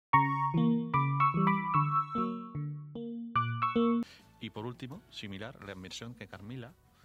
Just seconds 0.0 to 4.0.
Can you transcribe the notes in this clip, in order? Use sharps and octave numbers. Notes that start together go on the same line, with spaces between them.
C#3 A#5 C#6
E3 A#3
C#3 B5 D6
C#6 E6
E3 G3
B5 D6
D3 C#6 E6
F#3 A#3
D3
A#3
A#2 D6 F#6
C#6 E6
A#3